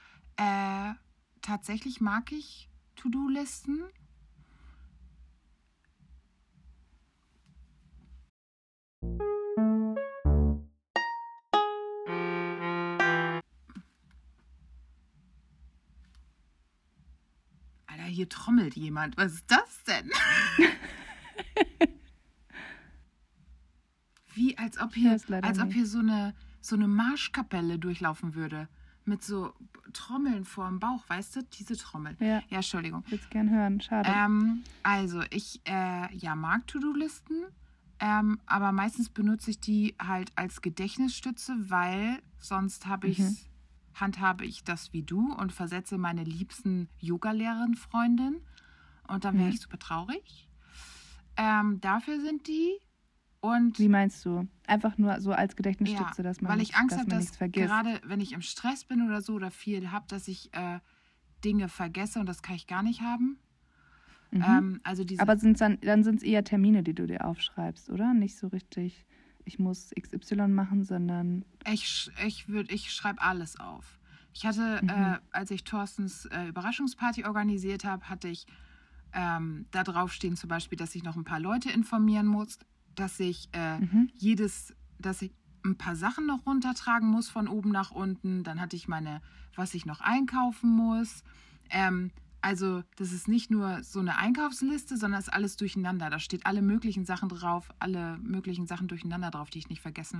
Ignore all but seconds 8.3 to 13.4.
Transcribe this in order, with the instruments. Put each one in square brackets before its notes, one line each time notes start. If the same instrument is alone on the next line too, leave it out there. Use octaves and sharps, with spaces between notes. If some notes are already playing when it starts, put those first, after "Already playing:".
[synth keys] A#1
G#4
A3
C#5
D2
[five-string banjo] A#5
G#4
[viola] F3 G4
F3
[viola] E3 F4 [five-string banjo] G4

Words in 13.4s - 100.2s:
Alter, hier trommelt jemand. Was ist das denn? Wie als ob hier, als ob hier so eine, so eine Marschkapelle durchlaufen würde. Mit so Trommeln vorm Bauch, weißt du? Diese Trommel. Ja. Ja, Entschuldigung. Ich würde es gern hören, schade. Ähm, also, ich äh, ja, mag To-Do-Listen, ähm, aber meistens benutze ich die halt als Gedächtnisstütze, weil sonst habe ich Mhm. handhabe ich das wie du und versetze meine liebsten Yoga-Lehrerin-Freundin und dann wäre Mhm. ich super traurig. Ähm, dafür sind die und Wie meinst du? Einfach nur so als Gedächtnisstütze, dass man, weil ich Angst dass habe, man dass nichts vergisst. gerade wenn ich im Stress bin oder so oder viel habe, dass ich äh, Dinge vergesse und das kann ich gar nicht haben. Mhm. Ähm, also diese Aber sind's dann, dann sind es eher Termine, die du dir aufschreibst, oder? Nicht so richtig, ich muss XY machen, sondern Ich, ich, würd- ich schreibe alles auf. Ich hatte, Mhm. äh, als ich Thorstens äh, Überraschungsparty organisiert habe, hatte ich ähm, da drauf stehen zum Beispiel, dass ich noch ein paar Leute informieren muss, dass ich äh, Mhm. jedes, dass ich ein paar Sachen noch runtertragen muss von oben nach unten. Dann hatte ich meine, was ich noch einkaufen muss. Ähm, also das ist nicht nur so eine Einkaufsliste, sondern es ist alles durcheinander. Da steht alle möglichen Sachen drauf, alle möglichen Sachen durcheinander drauf, die ich nicht vergessen